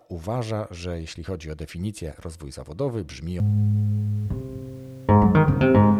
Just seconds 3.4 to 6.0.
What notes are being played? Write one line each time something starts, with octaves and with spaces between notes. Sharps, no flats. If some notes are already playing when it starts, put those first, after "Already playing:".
Already playing: G#2
C3
G#2
F#3
D#3
C#3
C3
G#2